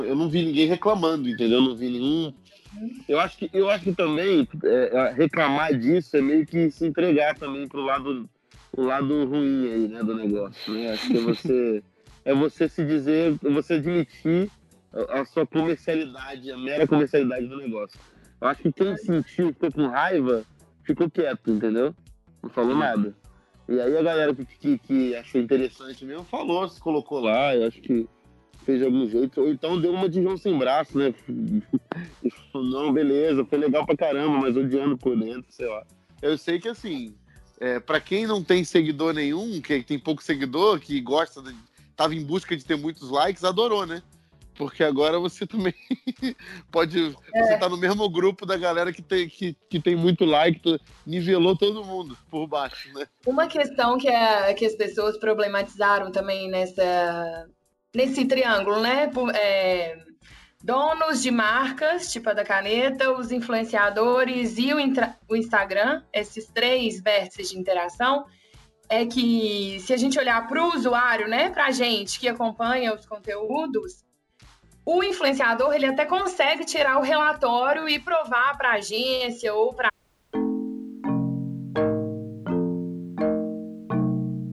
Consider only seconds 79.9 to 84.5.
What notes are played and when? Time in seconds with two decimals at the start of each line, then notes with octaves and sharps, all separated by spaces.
80.33 A3 C4 D#4 A4
81.04 C3 F3 A3 C#4
81.75 A2 A3 D#4 A#4 D#5
82.47 F3 C4 F4 A4
83.18 A3 D#4 A#4 D#5
83.90 C3 F#3 A3 D#4